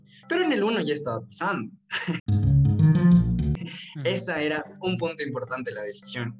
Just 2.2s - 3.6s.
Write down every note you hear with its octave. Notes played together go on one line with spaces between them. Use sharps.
G#2
C#2
G#2
D#3
F3
A#1
D2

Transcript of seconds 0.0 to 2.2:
Pero en el uno ya estaba pisando.